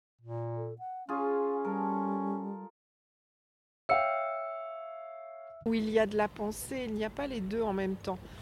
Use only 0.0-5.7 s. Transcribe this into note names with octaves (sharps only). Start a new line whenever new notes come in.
A#2
A4
F#5
C#4 F4 G#4 F5
G3 A4 A#4
C#5 E5 F5 G5 E6 C#7